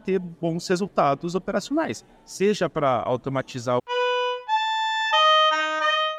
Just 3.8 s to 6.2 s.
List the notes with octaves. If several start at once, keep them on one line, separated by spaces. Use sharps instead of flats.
B4
A5
D#5
D#4
D#5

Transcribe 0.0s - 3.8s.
ter bons resultados operacionais, seja para automatizar